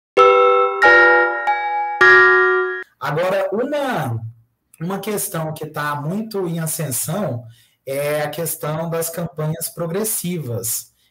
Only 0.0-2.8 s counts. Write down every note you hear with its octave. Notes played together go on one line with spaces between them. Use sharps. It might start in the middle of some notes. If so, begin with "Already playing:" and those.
G4 B4 G5 E6
F4 B4 D5 G#5 F6 A#6
G#5
F#4 D6 F6 G#6 A#6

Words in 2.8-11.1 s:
Agora, uma, uma questão que está muito em ascensão é a questão das campanhas progressivas